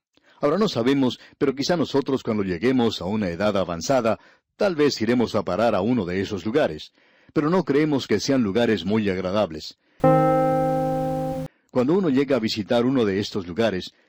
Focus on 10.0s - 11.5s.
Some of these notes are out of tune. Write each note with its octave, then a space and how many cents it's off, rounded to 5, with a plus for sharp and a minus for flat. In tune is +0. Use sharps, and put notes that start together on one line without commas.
D#3 +0 C4 +0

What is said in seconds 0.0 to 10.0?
Ahora no sabemos, pero quizá nosotros cuando lleguemos a una edad avanzada, tal vez iremos a parar a uno de esos lugares, pero no creemos que sean lugares muy agradables.